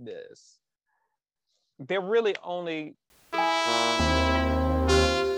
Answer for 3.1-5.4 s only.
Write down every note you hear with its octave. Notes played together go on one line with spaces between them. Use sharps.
E4 A4 G#5
A#2
D#2 C4
F4
F4 G4 B4 C5